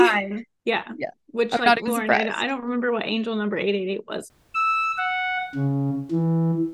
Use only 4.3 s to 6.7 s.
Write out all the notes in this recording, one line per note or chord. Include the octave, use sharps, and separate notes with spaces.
E6
F#5
C#3
E3